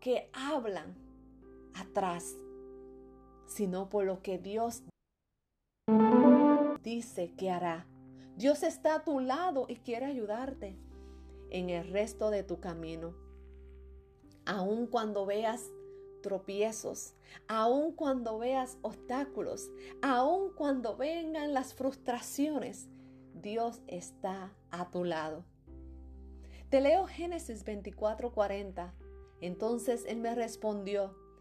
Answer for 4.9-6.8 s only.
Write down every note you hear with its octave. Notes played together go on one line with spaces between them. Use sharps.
A3
A4
B3
D4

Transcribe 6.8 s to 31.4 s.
dice que hará. Dios está a tu lado y quiere ayudarte en el resto de tu camino. Aun cuando veas tropiezos, aun cuando veas obstáculos, aun cuando vengan las frustraciones, Dios está a tu lado. Te leo Génesis 24:40. Entonces él me respondió,